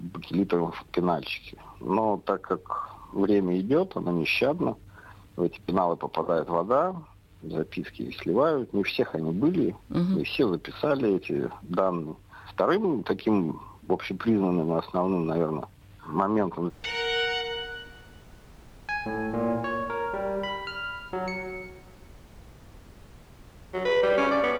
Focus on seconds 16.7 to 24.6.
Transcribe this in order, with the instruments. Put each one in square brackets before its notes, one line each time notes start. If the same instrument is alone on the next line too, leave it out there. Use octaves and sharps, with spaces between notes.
[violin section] A#4 [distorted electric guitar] F#5 [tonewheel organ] F#6
[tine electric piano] G#5
A2
A#2
C#5
A#4
G3
B5
F6
F#3
C#7
[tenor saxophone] F#3
B4
G3
C#4
D5
B3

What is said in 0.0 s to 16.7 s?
бакелитовом пенальчике. Но так как время идет, оно нещадно, в эти пеналы попадает вода, записки сливают. Не всех они были, угу. не все записали эти данные. Вторым таким общепризнанным и основным, наверное, моментом